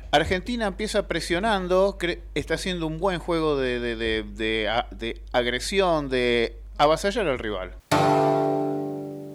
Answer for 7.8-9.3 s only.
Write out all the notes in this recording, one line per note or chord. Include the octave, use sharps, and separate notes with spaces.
G2 D3 F3 G3 A3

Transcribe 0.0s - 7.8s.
Argentina empieza presionando. Está haciendo un buen juego de, de, de agresión, de avasallar al rival.